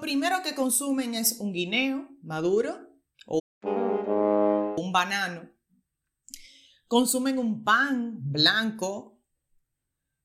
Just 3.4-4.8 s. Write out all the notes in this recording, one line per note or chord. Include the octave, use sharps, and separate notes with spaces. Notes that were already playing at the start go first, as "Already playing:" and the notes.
G2 G#3
A#3
G#3
G#2 G#3